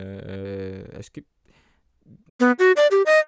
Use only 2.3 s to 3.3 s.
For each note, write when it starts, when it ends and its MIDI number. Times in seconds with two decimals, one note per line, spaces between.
2.40 2.52 59
2.59 2.72 66
2.77 2.87 74
2.91 3.02 67
3.06 3.19 75